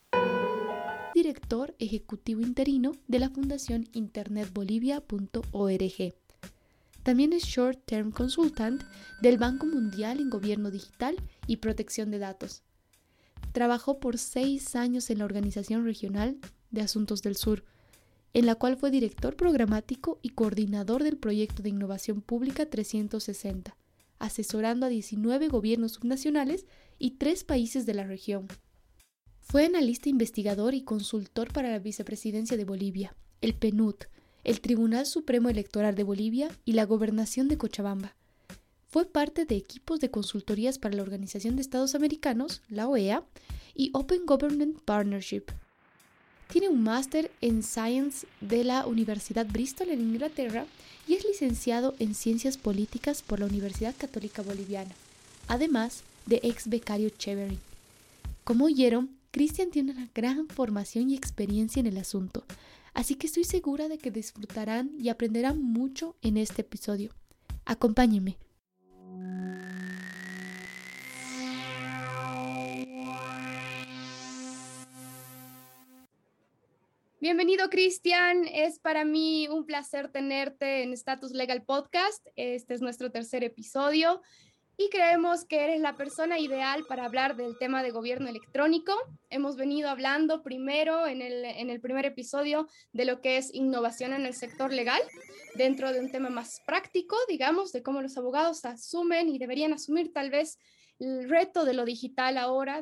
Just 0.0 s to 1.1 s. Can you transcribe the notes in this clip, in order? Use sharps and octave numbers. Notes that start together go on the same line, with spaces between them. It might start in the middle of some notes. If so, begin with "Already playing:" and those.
F#3 G3 A#3 B4
A3 G#4
D#5 F5 G#5
A5 F#6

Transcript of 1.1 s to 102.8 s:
director ejecutivo interino de la Fundación internetbolivia.org. También es Short Term Consultant del Banco Mundial en Gobierno Digital y Protección de Datos. Trabajó por seis años en la Organización Regional de Asuntos del Sur, en la cual fue director programático y coordinador del proyecto de innovación pública 360 asesorando a 19 gobiernos subnacionales y tres países de la región. Fue analista investigador y consultor para la vicepresidencia de Bolivia, el PNUD, el Tribunal Supremo Electoral de Bolivia y la Gobernación de Cochabamba. Fue parte de equipos de consultorías para la Organización de Estados Americanos, la OEA, y Open Government Partnership. Tiene un máster en Science de la Universidad Bristol en Inglaterra y es licenciado en Ciencias Políticas por la Universidad Católica Boliviana, además de ex becario Chevery. Como oyeron, Christian tiene una gran formación y experiencia en el asunto, así que estoy segura de que disfrutarán y aprenderán mucho en este episodio. Acompáñenme. Bienvenido, Cristian. Es para mí un placer tenerte en Status Legal Podcast. Este es nuestro tercer episodio y creemos que eres la persona ideal para hablar del tema de gobierno electrónico. Hemos venido hablando primero en el, en el primer episodio de lo que es innovación en el sector legal, dentro de un tema más práctico, digamos, de cómo los abogados asumen y deberían asumir tal vez el reto de lo digital ahora